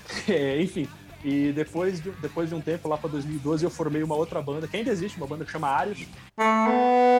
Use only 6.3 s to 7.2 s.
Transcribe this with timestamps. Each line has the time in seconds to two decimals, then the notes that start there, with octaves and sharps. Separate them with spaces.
6.39 A3
6.67 B3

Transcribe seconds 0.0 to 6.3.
É, enfim, e depois de, depois de um tempo, lá para 2012, eu formei uma outra banda, que ainda existe, uma banda que chama Arius,